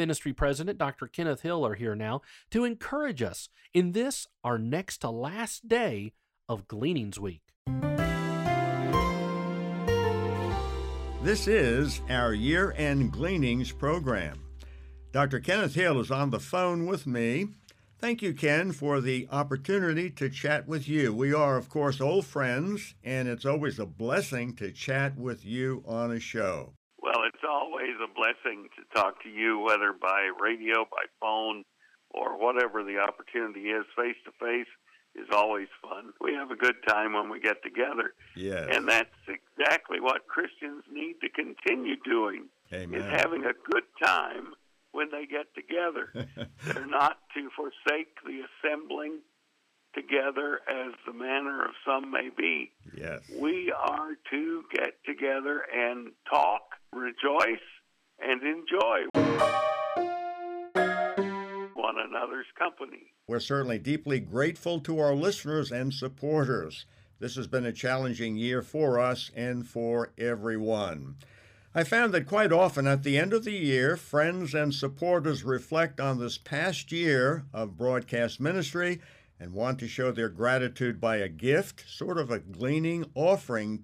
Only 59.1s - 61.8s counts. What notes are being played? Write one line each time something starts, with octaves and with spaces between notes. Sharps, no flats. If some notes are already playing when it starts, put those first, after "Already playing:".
D#2 A#2 C#3 C#4 D#4
D5 D#5 G5 C#6
F4
F#3 D#5 F5 G#6
G3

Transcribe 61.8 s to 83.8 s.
one another's company. We're certainly deeply grateful to our listeners and supporters. This has been a challenging year for us and for everyone. I found that quite often at the end of the year, friends and supporters reflect on this past year of broadcast ministry and want to show their gratitude by a gift, sort of a gleaning offering